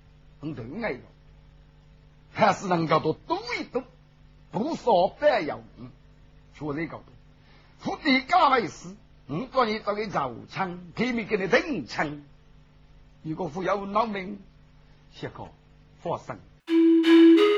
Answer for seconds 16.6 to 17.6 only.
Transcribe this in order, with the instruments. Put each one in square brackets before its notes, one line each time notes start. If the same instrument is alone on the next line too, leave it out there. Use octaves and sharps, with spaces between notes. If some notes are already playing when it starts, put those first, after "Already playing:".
[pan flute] E4
E4
G#4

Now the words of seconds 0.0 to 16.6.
很疼爱个。还是人家多赌一赌，不少白有嗯，确实搞多。府地干为事，五个人都给造枪，拼命给你顶枪。如果富有脑命，写个发生